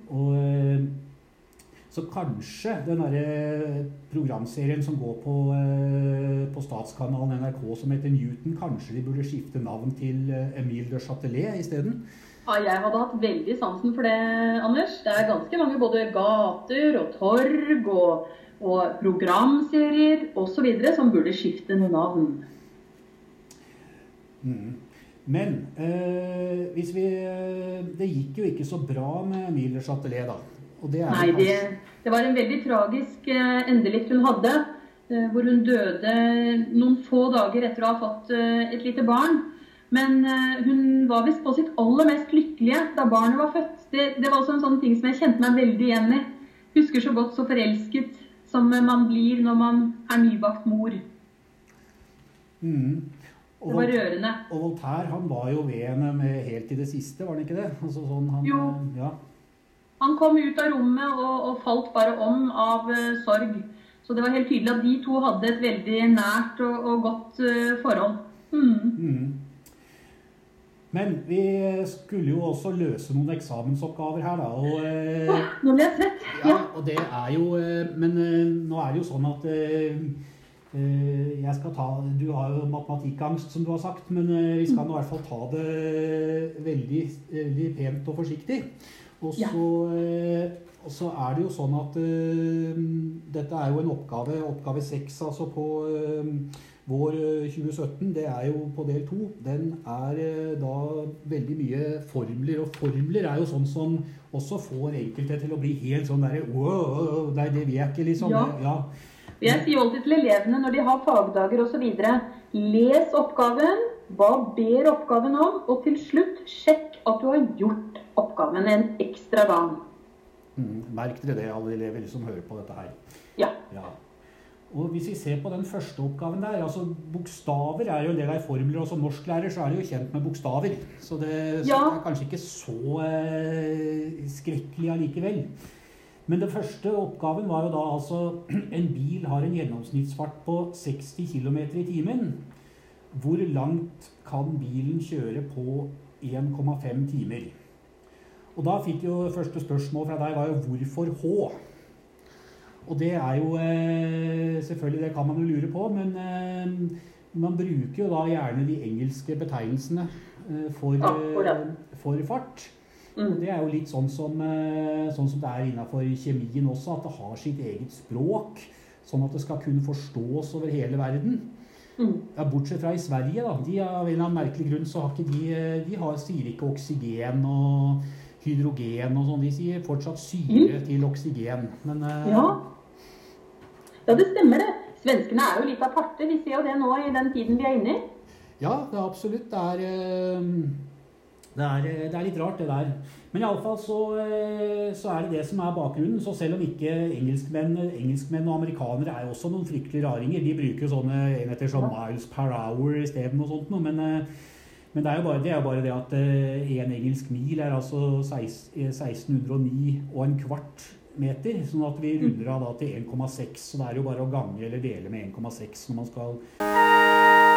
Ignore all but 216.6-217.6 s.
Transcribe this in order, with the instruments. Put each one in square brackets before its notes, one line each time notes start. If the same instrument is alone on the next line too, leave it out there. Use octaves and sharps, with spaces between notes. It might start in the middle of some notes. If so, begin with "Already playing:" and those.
Already playing: [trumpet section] G#3 D#4
A#4 A#5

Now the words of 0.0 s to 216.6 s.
Og eh, så kanskje den derre programserien som går på, eh, på, statskanalen NRK som heter Newton, kanskje de burde skifte navn til eh, Emile de Chatelet isteden? Ja, jeg hadde hatt veldig sansen for det, Anders. Det er ganske mange både gater og torg og, og programserier osv. som burde skifte navn. Mm. Men eh, hvis vi Det gikk jo ikke så bra med Emile Chatelet, da. Nei, det, det, var en veldig tragisk eh, endelikt hun hadde. Eh, hvor hun døde noen få dager etter å ha fått eh, et lite barn. Men hun var visst på sitt aller mest lykkelige da barnet var født. Det, det var også en sånn ting som jeg kjente meg veldig igjen i. Husker så godt så forelsket som man blir når man er nybakt mor. Mm. Og, det var rørende. Og Voltaire han var jo ved henne helt til det siste, var han ikke det? Altså, sånn han, jo. Ja. Han kom ut av rommet og, og falt bare om av uh, sorg. Så det var helt tydelig at de to hadde et veldig nært og, og godt uh, forhold. Mm. Mm. Men vi skulle jo også løse noen eksamensoppgaver her, da. Og, uh, oh, nå ble jeg. Ja. ja. og det er jo Men nå er det jo sånn at jeg skal ta, Du har jo matematikkangst, som du har sagt, men vi skal nå i hvert fall ta det veldig, veldig pent og forsiktig. Og så, ja. Eh, og så, er det jo sånn at uh, dette er jo en oppgave, oppgave 6 altså på uh, vår 2017. Det er jo på del 2. Den er da veldig mye formler. Og formler er jo sånn som også får enkelte til å bli helt sånn derre wow, Nei, det vil jeg ikke, liksom. Ja. ja. Jeg sier alltid til elevene når de har fagdager osv. Les oppgaven, hva ber oppgaven om, og til slutt sjekk at du har gjort oppgaven en ekstra gang. Mm, merk dere det, alle elever som hører på dette her. Ja. ja. Og hvis vi ser på den første oppgaven der altså Bokstaver er jo en del av formler, og som norsklærer så er det jo kjent med bokstaver. Så det, så Ja. det er kanskje ikke så eh, skrekkelig allikevel. Men den første oppgaven var jo da altså En bil har en gjennomsnittsfart på 60 km i timen. Hvor langt kan bilen kjøre på 1,5 timer? Og da fikk jo første spørsmål fra deg var jo hvorfor H? Og det er jo eh, Selvfølgelig, det kan man jo lure på, men eh, man bruker jo da gjerne de engelske betegnelsene eh, for, for fart. Mm. Det er jo litt sånn som, sånn som det er innafor kjemien også, at det har sitt eget språk. Sånn at det skal kunne forstås over hele verden. Mm. Ja, bortsett fra i Sverige, da. De, av en eller annen merkelig grunn så har ikke de De har, sier ikke oksygen og hydrogen og sånn. De sier fortsatt syre til oksygen. Men uh... Ja. ja, det stemmer det. Svenskene er jo litt aparte. Vi ser jo det nå i den tiden vi er inne i. Ja, det er absolutt. Det er, eh, det er, eh, det er litt rart, det der. Men iallfall så, eh, så er det det som er bakgrunnen. Så selv om ikke engelskmenn, engelskmenn og amerikanere er også noen fryktelige raringer De bruker jo sånne enheter som miles per hour isteden og sånt noe. Men, men det er jo bare det, er bare det at én engelsk mil er altså 1609 og en kvart meter. Sånn at vi runder av da til 1,6. Så det er jo bare å gange eller dele med 1,6 når man skal